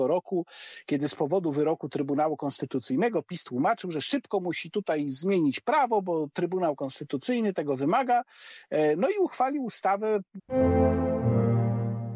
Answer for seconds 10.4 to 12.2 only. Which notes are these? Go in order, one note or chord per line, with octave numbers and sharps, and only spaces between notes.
F2 E3 A3 C4
A#2 G3 A#3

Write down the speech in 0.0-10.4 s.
roku, kiedy z powodu wyroku Trybunału Konstytucyjnego PiS tłumaczył, że szybko musi tutaj zmienić prawo, bo Trybunał Konstytucyjny tego wymaga. E, no i uchwalił ustawę,